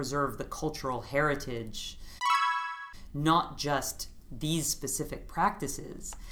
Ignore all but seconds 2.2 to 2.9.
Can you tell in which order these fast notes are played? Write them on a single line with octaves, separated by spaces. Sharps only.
B5 C#6 E6 G#6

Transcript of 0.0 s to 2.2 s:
preserve the cultural heritage